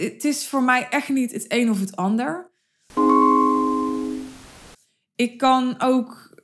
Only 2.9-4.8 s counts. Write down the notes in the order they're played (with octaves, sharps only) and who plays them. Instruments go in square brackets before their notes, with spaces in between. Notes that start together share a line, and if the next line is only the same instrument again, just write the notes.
[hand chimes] C4 D#4 G#4 C6
C#6
C6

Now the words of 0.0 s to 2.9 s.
het is voor mij echt niet het een of het ander.